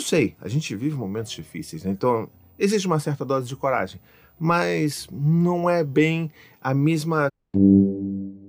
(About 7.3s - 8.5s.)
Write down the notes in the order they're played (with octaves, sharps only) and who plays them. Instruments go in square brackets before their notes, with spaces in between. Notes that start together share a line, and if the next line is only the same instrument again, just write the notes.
[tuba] G2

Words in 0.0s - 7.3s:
sei, a gente vive momentos difíceis, né? então existe uma certa dose de coragem, mas não é bem a mesma